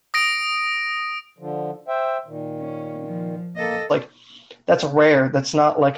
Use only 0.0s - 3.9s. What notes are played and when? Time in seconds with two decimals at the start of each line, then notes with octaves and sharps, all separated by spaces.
0.14 D#6 A#6 D7
1.39 D3 F3
1.88 C5 E5 G5
2.26 A#2 D#3
2.60 C#4
3.06 F3
3.56 A#3 A4 D#5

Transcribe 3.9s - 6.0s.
like that's rare. That's not like